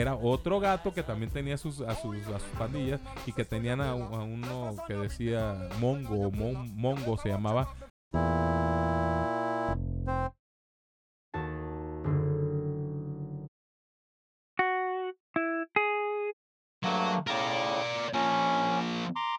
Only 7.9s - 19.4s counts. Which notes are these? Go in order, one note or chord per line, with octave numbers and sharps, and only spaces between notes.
E2 A#2 E4
F1
C4 C5
D#2 F#4 A5
F#1 D3
F#4
E4
G#4
G2 F#3 A3 A#3
A2 C#3 A#4 D5
F3 A#3 C#4
A#5 C6 D6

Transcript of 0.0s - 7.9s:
era otro gato que también tenía sus, a, sus, a sus pandillas y que tenían a, un- a uno que decía Mongo, Mon- Mongo se llamaba,